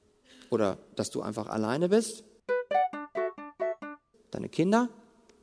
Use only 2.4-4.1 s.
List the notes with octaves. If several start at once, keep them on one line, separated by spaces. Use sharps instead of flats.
B4
D5 F#5
D4
F#4 A4 E5
D4
F#4 A4 E5
D4